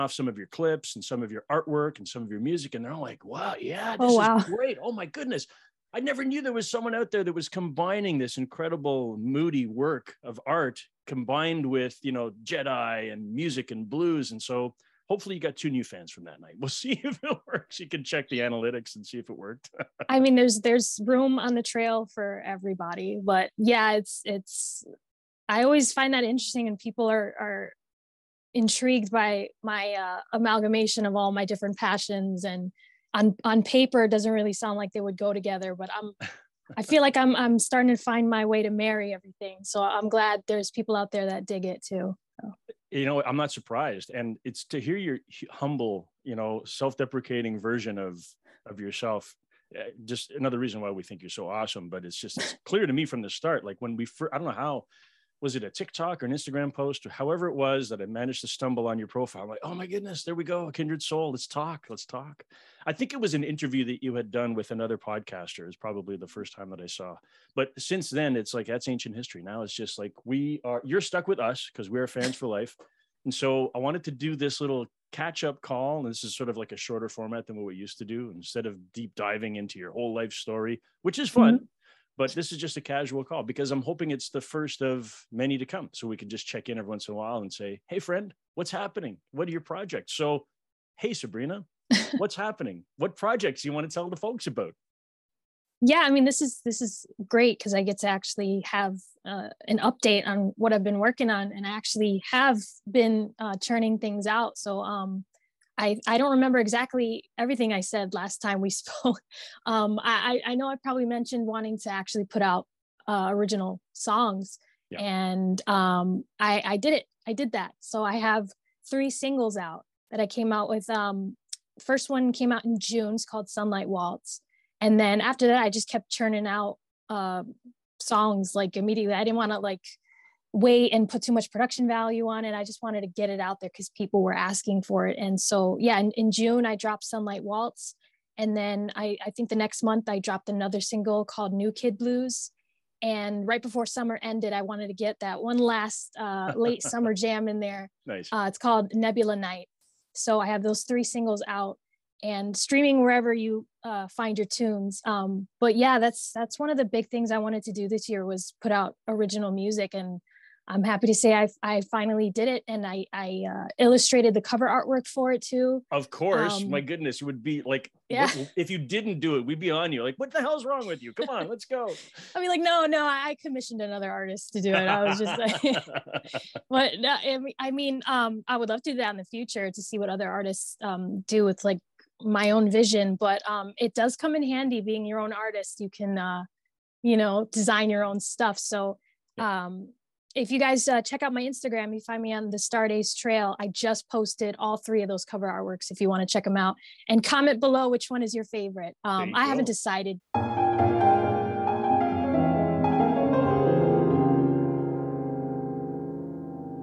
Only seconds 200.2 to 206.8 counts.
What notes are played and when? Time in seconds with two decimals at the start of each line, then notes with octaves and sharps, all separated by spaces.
200.34 A#2 G#5
200.57 F3 G5
200.73 G5
200.79 A#2 F5
201.01 G#3 G5
201.23 A#2
201.45 F3
201.67 G#3 G#5
201.84 G5
201.90 C3
202.01 F5
202.11 F2
202.23 C#5
202.34 E3 E5
202.55 G#3
202.78 C3
202.84 G#5
202.92 G5
202.99 A#3 F5
203.16 C#5
203.22 C#3
203.33 C5
203.42 C#2 G4
203.49 G#4
203.66 E3 F4
203.82 G4
203.88 A#3
203.99 G4
204.10 C#3 F4
204.15 G4